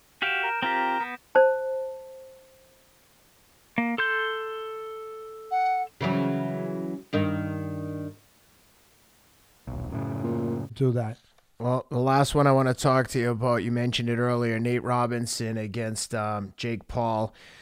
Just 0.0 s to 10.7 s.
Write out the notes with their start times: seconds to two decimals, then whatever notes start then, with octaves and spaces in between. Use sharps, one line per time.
0.22 F#4 G4 F5 G6 D7 E7
0.43 A#4
0.62 C4 F4 G4 A#4 A#5 A#6
1.00 B3
1.35 C5 A5
3.78 A#3
3.98 A4 C6 G6
5.51 F#5
6.01 C#3 E3 F#3
7.13 G2 D#3 D#4
9.67 D#1 B1
9.92 F#2 A2 C#3
10.24 A#2